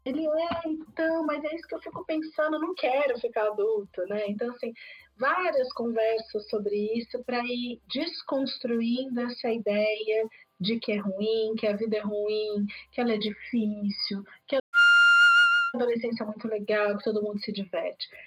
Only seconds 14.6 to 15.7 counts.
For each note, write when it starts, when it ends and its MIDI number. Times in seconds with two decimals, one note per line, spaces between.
14.75 15.67 89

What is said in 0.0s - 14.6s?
Ele é, então, mas é isso que eu fico pensando, não quero ficar adulto, né? Então assim várias conversas sobre isso para ir desconstruindo essa ideia de que é ruim, que a vida é ruim, que ela é difícil, que a